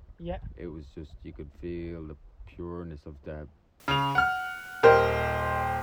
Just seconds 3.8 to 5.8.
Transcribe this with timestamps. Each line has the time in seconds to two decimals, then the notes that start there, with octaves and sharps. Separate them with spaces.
3.88 C#3 F7
4.15 F#5 F6
4.83 D#1 G4 A#4 C5 D#5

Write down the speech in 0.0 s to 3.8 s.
yeah. It was just you could feel the pureness of the